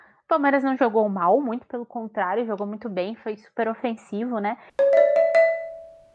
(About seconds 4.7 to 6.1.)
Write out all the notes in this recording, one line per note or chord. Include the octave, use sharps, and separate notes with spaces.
C#5
E5
D5
E5
E5